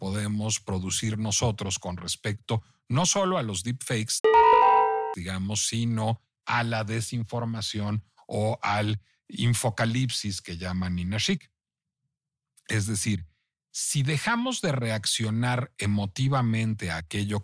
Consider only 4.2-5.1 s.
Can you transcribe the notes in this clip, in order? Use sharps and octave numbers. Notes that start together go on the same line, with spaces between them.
A4
A#5
B5
B4
G5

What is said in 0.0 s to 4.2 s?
podemos producir nosotros con respecto no solo a los deepfakes,